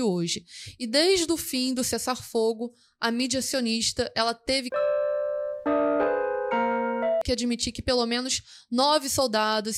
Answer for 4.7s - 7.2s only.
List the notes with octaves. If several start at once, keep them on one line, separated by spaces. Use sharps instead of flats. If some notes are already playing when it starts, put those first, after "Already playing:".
C5 D5 E6
D4 A#4 D5 E5 D#6
G#4 B4 C5 G#5
A#3 A#4 C5 A#5 F6 C#7
E5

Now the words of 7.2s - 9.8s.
que admitir que pelo menos nove soldados